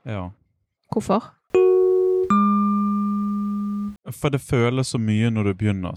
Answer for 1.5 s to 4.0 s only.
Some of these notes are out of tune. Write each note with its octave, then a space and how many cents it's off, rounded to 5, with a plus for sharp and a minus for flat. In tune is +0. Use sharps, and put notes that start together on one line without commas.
F#4 +0 A#4 -10
G#3 -25 D6 +30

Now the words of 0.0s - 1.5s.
Ja. Hvorfor?